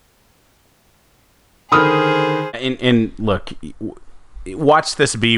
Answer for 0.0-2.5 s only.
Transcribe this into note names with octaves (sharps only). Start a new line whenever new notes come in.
D3 D#3 G#4 C5 B5 D#6 F6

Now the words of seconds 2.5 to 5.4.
And, and look, watch this be